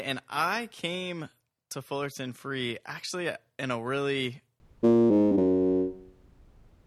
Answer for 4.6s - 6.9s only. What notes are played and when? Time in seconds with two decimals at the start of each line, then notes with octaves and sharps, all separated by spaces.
4.83 A#2
5.10 G#2
5.32 G2
5.37 F#2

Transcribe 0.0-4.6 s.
And I came to Fullerton Free actually in a really